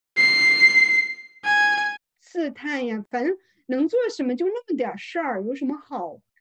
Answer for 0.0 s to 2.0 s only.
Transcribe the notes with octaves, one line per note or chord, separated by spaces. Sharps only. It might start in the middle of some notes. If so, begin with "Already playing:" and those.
C7
G#5